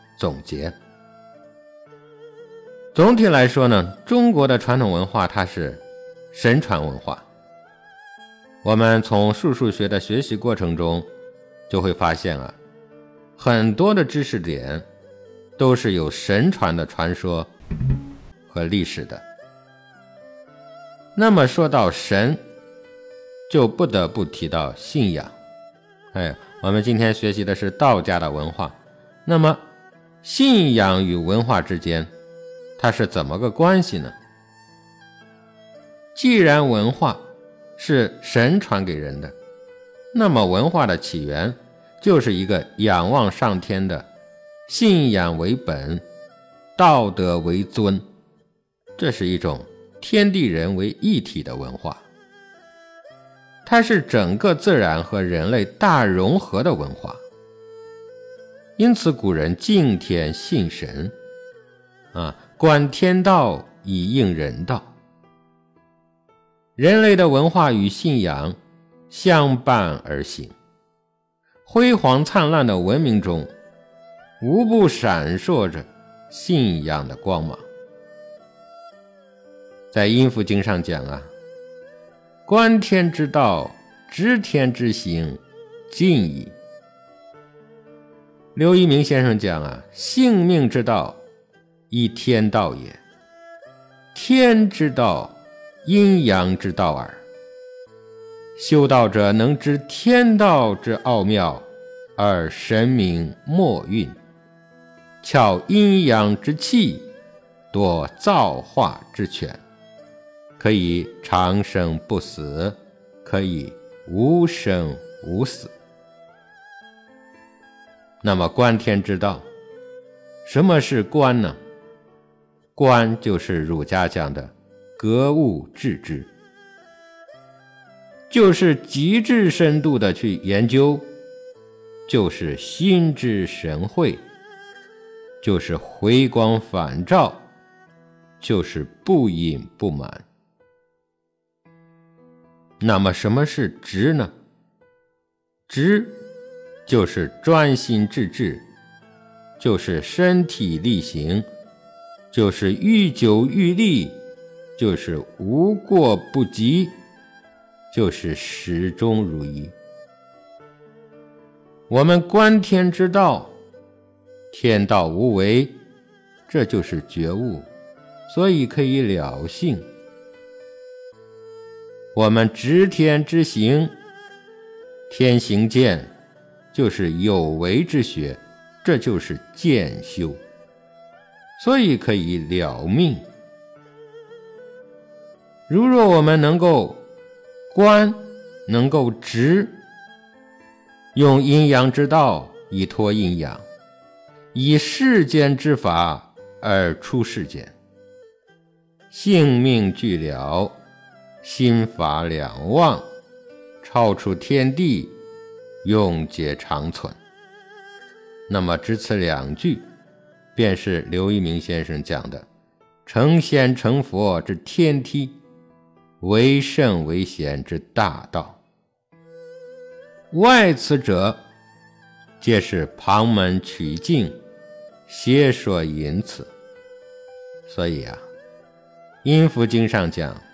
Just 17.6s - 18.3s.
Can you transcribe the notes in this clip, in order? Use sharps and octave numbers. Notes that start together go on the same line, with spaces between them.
D#3
C3
C#4